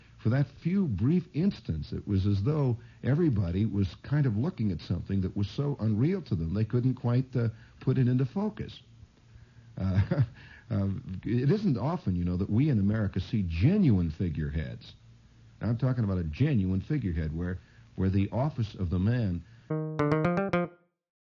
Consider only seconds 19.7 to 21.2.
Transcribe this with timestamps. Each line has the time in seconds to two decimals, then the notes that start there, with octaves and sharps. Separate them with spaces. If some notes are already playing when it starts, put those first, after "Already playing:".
Already playing: D#3
19.99 D3
20.12 D#3
20.25 F3
20.37 G3
20.53 F3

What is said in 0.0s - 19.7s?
for that few brief instants, it was as though everybody was kind of looking at something that was so unreal to them they couldn't quite uh, put it into focus. Uh, uh, it isn't often, you know, that we in America see genuine figureheads. I'm talking about a genuine figurehead where, where the office of the man